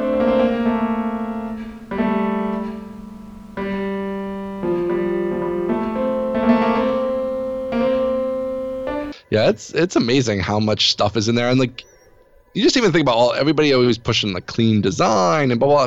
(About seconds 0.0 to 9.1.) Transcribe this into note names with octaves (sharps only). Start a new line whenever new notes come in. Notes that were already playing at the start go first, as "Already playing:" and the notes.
Already playing: A3 C4 D4
C4
A#3
C4
A#3
A3
G3
A3
G3
F3
G3
F3
G3
A3
C4
A3
A#3
A3
A#3
C4
A#3
C4
D4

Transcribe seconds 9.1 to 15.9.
yeah, it's it's amazing how much stuff is in there, and like you just even think about all everybody always pushing the clean design and blah blah. blah.